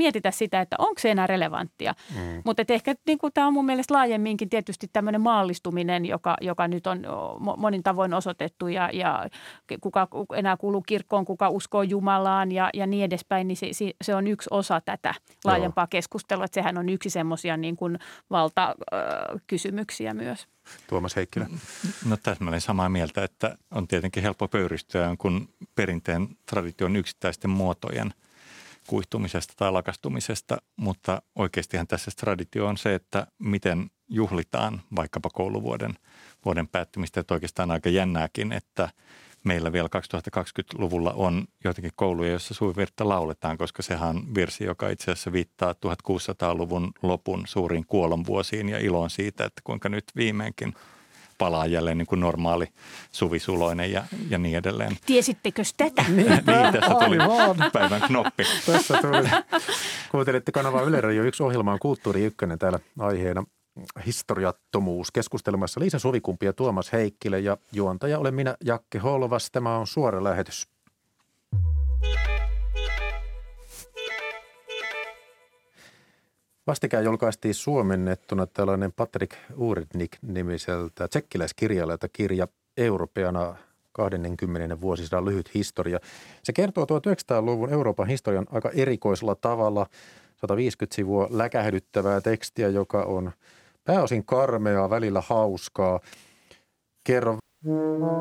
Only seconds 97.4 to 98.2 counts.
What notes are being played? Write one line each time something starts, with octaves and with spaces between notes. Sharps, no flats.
D#3
E3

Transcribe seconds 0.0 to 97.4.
mietitä sitä, että onko se enää relevanttia. Mm. Mutta ehkä niin kuin, tämä on mun mielestä laajemminkin tietysti tämmöinen maallistuminen, joka, joka nyt on monin tavoin osoitettu ja, ja kuka enää kuuluu kirkkoon, kuka uskoo Jumalaan ja, ja niin edespäin, niin se, se on yksi osa tätä laajempaa Joo. keskustelua. Että sehän on yksi semmoisia niin kuin valtakysymyksiä myös. Tuomas Heikkilä? No täsmälleen samaa mieltä, että on tietenkin helppo pöyristyä kun perinteen tradition yksittäisten muotojen kuihtumisesta tai lakastumisesta, mutta oikeastihan tässä traditio on se, että miten juhlitaan vaikkapa kouluvuoden vuoden päättymistä, että oikeastaan aika jännääkin, että– meillä vielä 2020-luvulla on joitakin kouluja, joissa suvivirttä lauletaan, koska sehän on virsi, joka itse asiassa viittaa 1600-luvun lopun suuriin kuolonvuosiin ja iloon siitä, että kuinka nyt viimeinkin palaa jälleen niin kuin normaali suvisuloinen ja, ja niin edelleen. Tiesittekö tätä? niin, tässä tuli päivän knoppi. tässä tuli. Kuuntelitte kanava Yle Radio 1 ohjelmaan Kulttuuri Ykkönen täällä aiheena historiattomuus keskustelemassa Liisa Suvikumpi ja Tuomas Heikkilä ja juontaja olen minä Jakke Holvas. Tämä on suora lähetys. Vastikään julkaistiin suomennettuna tällainen Patrick Uridnik-nimiseltä tsekkiläiskirjailijalta kirja Europeana 20. vuosisadan lyhyt historia. Se kertoo 1900-luvun Euroopan historian aika erikoisella tavalla. 150 sivua läkähdyttävää tekstiä, joka on– pääosin karmeaa, välillä hauskaa. Kerro